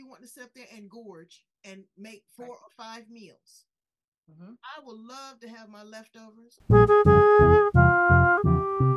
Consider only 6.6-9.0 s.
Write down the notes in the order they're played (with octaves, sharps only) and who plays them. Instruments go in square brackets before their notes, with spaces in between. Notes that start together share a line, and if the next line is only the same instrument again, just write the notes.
[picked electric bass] A#1 A#2 G3 [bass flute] G#4
[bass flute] G#4
[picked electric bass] G1 F2 C#3 G3 [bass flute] G#4
[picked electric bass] F1 E2 E3
[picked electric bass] E2 C3 E3 G3 [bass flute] F4
[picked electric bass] F1 F2 C3
[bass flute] G#4
[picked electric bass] E2 C#3 F3 [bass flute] G4
[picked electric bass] C3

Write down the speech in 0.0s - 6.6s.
wanting to sit up there and gorge and make four right. or five meals. Mm-hmm. I would love to have my leftovers.